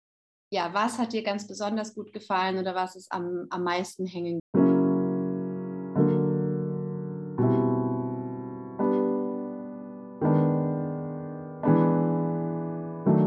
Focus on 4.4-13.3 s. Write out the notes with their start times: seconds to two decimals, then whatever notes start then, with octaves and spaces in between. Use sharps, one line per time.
4.54 C#3 F#3 A#3 C#4 E4
5.96 D3 F#3 A#3
7.38 B2 G3 C4 E4
8.79 G3 B3 D4
10.21 D#3 G#3 B3 D4
11.63 E3 G#3 B3 D4
13.06 D#3 F#3 A3 D4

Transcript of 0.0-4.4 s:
ja, was hat dir ganz besonders gut gefallen oder was ist am, am meisten hängen